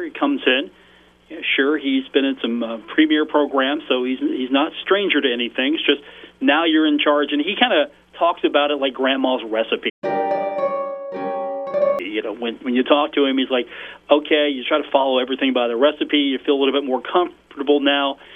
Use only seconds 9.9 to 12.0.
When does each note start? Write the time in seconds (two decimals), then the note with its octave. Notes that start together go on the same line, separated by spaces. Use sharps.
10.03 D4 G4 A#4 D5
10.31 D5
10.58 C#5
11.12 C#4 G4 A#4
11.67 C#5
11.74 D5
11.82 C#5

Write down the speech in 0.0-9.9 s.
He comes in. Yeah, sure, he's been in some uh, premier programs, so he's he's not stranger to anything. It's just now you're in charge, and he kind of talks about it like grandma's recipe.